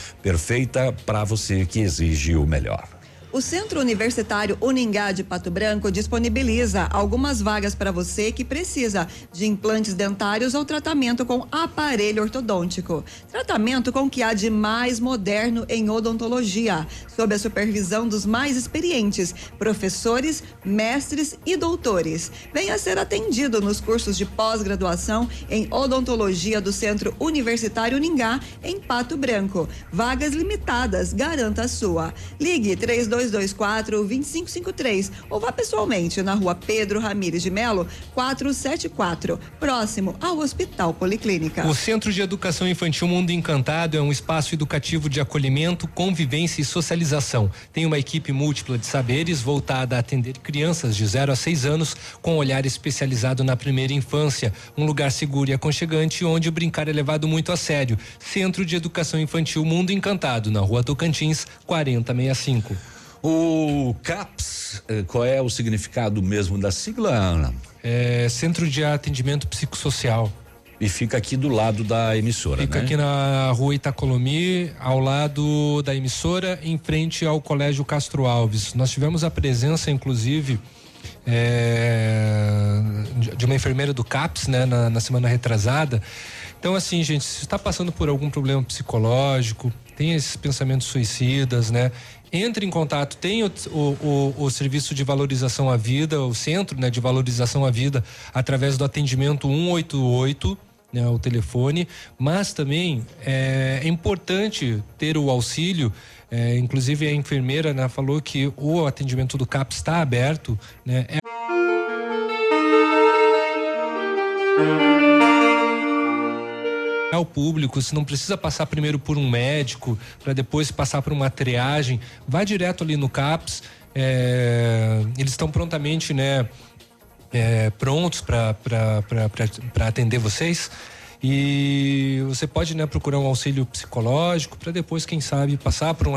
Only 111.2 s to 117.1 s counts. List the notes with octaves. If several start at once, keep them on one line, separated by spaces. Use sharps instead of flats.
A#3
F4
A4
A#3
A4
A4
D#4
A4
D#4
A4
D#4
D#4
A#3
G4
G4
G4
D#3
D4
D4
A#3
A#3
A#3
D4
A#2
A#4
D4
A#4
A#4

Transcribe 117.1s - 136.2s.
ao público. Você não precisa passar primeiro por um médico para depois passar por uma triagem. Vai direto ali no CAPS. é, eles estão prontamente, né, é, prontos para atender vocês. E você pode né, procurar um auxílio psicológico para depois, quem sabe, passar por um